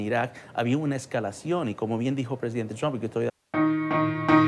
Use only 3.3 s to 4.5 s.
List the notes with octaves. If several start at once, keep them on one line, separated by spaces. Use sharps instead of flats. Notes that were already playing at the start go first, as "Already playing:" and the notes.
D#3 D#4
D#3 D#4
D#3 D#4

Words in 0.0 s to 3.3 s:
Irak, había una escalación y como bien dijo el presidente Trump, y que estoy de